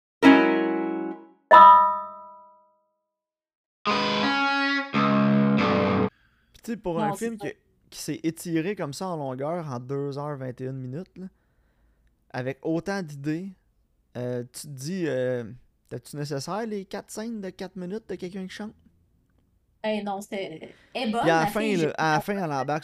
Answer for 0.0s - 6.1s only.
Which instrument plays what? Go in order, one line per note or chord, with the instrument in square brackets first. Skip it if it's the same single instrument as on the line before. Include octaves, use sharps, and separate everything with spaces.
[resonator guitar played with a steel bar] F#3 G#3 C#4 E4 A#4
[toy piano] D#5 E5 B5 D#6 E6
[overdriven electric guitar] G#3 B4
C#4
C#2
B1 G2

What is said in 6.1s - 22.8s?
Puis tu sais, pour Non, un film qui, qui s'est étiré comme ça en longueur en 2h21 minutes, là, avec autant d'idées, euh, tu te dis, euh, t'as-tu nécessaire les 4 scènes de 4 minutes de quelqu'un qui chante? Eh non, c'était. Est bonne, Puis à la la fin, fille, là, j'ai- à la fin, elle embarque